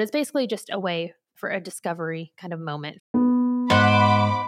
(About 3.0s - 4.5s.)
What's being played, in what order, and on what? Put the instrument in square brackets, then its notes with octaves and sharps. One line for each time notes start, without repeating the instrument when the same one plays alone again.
[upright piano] B3
[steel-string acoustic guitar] G#2 [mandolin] C5 F#5 [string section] B5 D6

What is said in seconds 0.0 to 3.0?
it's basically just a way for a discovery kind of moment